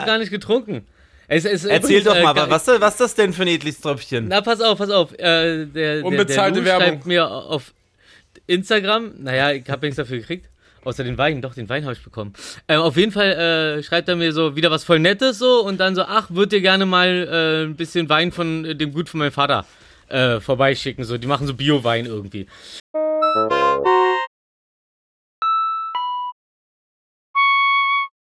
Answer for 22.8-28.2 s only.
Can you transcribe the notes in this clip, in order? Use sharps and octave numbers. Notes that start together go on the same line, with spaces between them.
D#4
E6
A2
C#2 F4 C5
F#4 C5 A#5
E6
B5
C#6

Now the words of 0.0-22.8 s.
gar nicht getrunken. Es, es, Erzähl übrigens, doch äh, mal, gar- was, was ist das denn für ein edles Tröpfchen? Na, pass auf, pass auf. Äh, der, der, Unbezahlte der Lou Werbung. schreibt mir auf Instagram, naja, ich habe nichts dafür gekriegt. Außer den Wein, doch, den Wein habe ich bekommen. Ähm, auf jeden Fall äh, schreibt er mir so wieder was voll Nettes so und dann so, ach, würd dir gerne mal äh, ein bisschen Wein von äh, dem Gut von meinem Vater äh, vorbeischicken. So, die machen so Bio-Wein irgendwie.